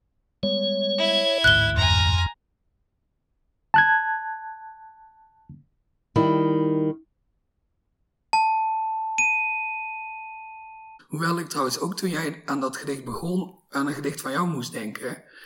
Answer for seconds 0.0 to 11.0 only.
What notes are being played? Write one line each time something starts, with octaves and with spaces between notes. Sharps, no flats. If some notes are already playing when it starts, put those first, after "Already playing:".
G3 G#3 B3 C#5
E4 G#6
A1 D2 G#2 F#6 G7
F2 G#5 A#5
A5 F#6 G#6
D#3 G3 E4
A5
D#7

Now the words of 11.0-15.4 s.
Hoewel ik trouwens ook toen jij aan dat gedicht begon, aan een gedicht van jou moest denken.